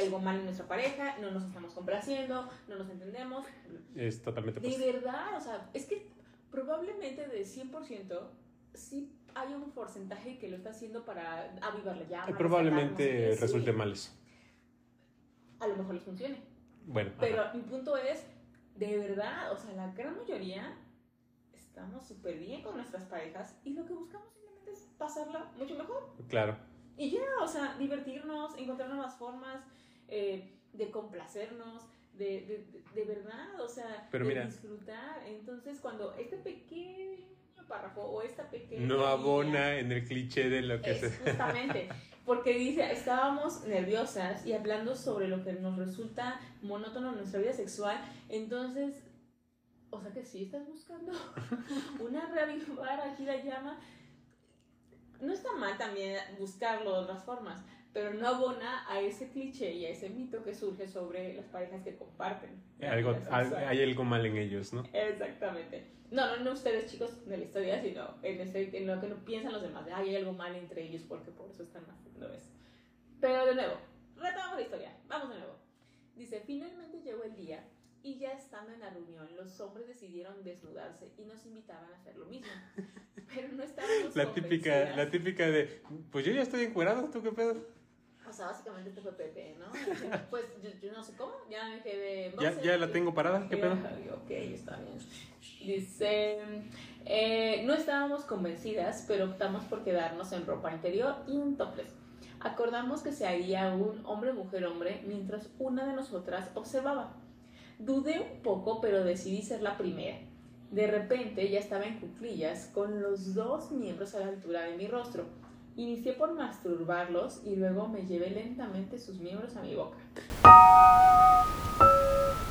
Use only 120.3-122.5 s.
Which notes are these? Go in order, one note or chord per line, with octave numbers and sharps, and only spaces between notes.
F#5 A#5 D#6
C#5 E6